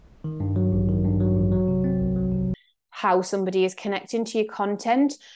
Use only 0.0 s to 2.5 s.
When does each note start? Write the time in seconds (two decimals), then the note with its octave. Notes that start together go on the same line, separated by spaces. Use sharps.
0.24 D#3
0.40 G2
0.56 F#3
0.72 A1
0.89 D#3
1.04 G2
1.20 F#3
1.36 A1
1.52 F#3
1.68 C3
1.84 C4
2.00 C2
2.16 F#3
2.31 C3